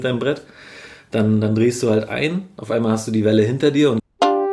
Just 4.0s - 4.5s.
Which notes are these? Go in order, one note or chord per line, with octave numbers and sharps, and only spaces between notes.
D4 F4 G4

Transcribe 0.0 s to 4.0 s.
deinem Brett. Dann, dann drehst du halt ein, auf einmal hast du die Welle hinter dir und